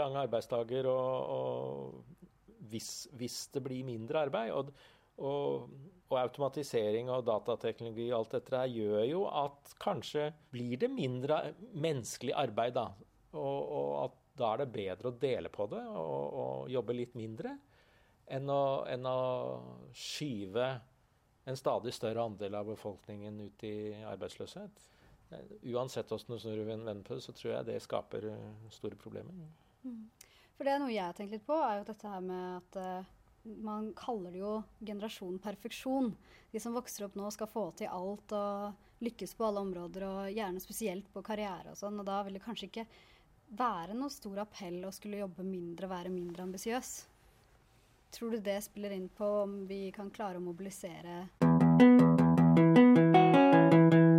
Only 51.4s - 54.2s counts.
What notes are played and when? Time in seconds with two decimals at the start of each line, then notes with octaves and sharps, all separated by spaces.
51.42 E2
51.61 E2
51.80 B3
51.99 E2
52.18 E2
52.38 E2
52.57 E3
52.76 B3
52.96 E3
53.14 F#4
53.34 C#4
53.53 E3
53.72 E3
53.92 E3